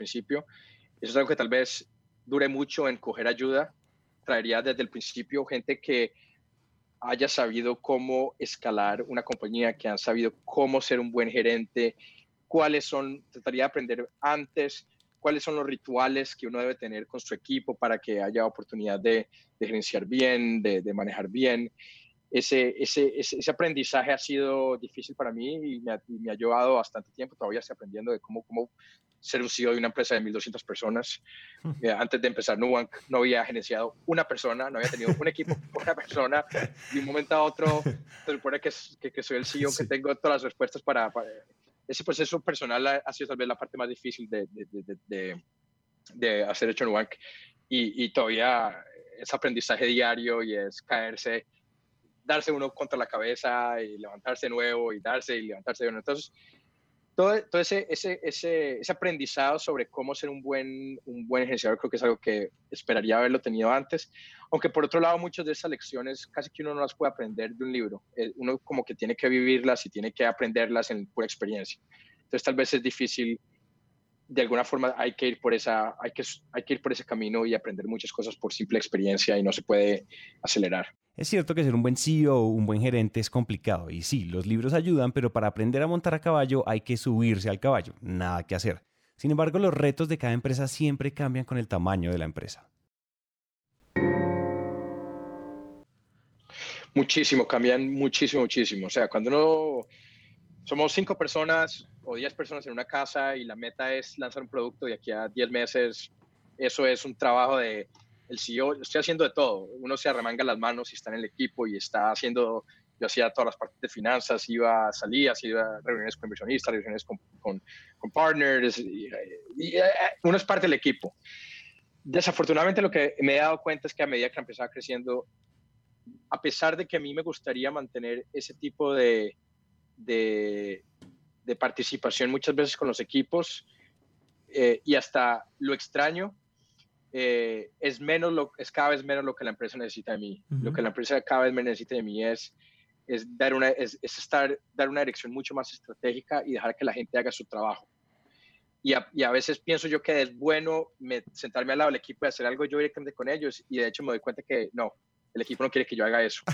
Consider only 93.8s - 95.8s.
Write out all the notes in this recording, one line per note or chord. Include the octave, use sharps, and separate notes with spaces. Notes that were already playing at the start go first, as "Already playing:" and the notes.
G2 C#3 F3 A#6 C#7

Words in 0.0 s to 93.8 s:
principio. Eso es algo que tal vez dure mucho en coger ayuda, traería desde el principio gente que haya sabido cómo escalar una compañía, que han sabido cómo ser un buen gerente, cuáles son, trataría de aprender antes, cuáles son los rituales que uno debe tener con su equipo para que haya oportunidad de, gerenciar bien, de, manejar bien. Ese, ese, ese, aprendizaje ha sido difícil para mí y me ha, me ha, llevado bastante tiempo. Todavía estoy aprendiendo de cómo, cómo ser un CEO de una empresa de 1.200 personas. Eh, antes de empezar Nubank no había gerenciado una persona, no había tenido un equipo una persona y de un momento a otro se supone que, que, que soy el CEO, que tengo todas las respuestas para, para, Ese proceso personal ha, sido tal vez la parte más difícil de, de, de, de hacer hecho Nubank y, y todavía es aprendizaje diario y es caerse darse uno contra la cabeza y levantarse de nuevo y darse y levantarse de nuevo. Entonces, todo, todo ese, ese, ese, ese, aprendizado sobre cómo ser un buen, un buen gerenciador creo que es algo que esperaría haberlo tenido antes, aunque por otro lado muchas de esas lecciones casi que uno no las puede aprender de un libro, eh, uno como que tiene que vivirlas y tiene que aprenderlas en pura experiencia. Entonces tal vez es difícil de alguna forma hay que ir por esa hay que hay que ir por ese camino y aprender muchas cosas por simple experiencia y no se puede acelerar. Es cierto que ser un buen CEO un buen gerente es complicado y sí, los libros ayudan, pero para aprender a montar a caballo hay que subirse al caballo, nada que hacer. Sin embargo, los retos de cada empresa siempre cambian con el tamaño de la empresa.